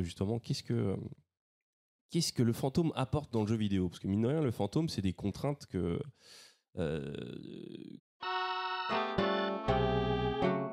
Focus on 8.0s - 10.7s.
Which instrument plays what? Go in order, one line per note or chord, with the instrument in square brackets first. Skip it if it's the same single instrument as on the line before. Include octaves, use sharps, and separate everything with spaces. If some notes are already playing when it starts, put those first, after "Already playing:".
[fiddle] F#4 [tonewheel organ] A#5 E6 F#6
[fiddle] A3 G4 [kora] B3 G#4 D#5
[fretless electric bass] G3 [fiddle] A3 [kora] C#4 F4 C5 [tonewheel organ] F#6 A6
[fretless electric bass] B1 [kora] C3 A3 C4 [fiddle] G4 [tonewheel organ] G#4 G5
[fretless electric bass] C#3 [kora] F#3 A3 F#4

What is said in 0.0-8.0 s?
justement qu'est-ce que qu'est-ce que le fantôme apporte dans le jeu vidéo? Parce que mine de rien, le fantôme, c'est des contraintes que euh,